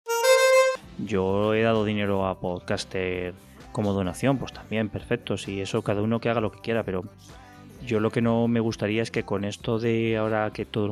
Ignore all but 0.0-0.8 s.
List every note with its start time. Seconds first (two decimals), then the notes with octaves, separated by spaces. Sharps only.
0.09 A#4
0.23 C5
0.37 C5
0.52 C5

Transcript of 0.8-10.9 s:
Yo he dado dinero a podcaster como donación, pues también perfecto. Si eso cada uno que haga lo que quiera, pero yo lo que no me gustaría es que con esto de ahora que todo el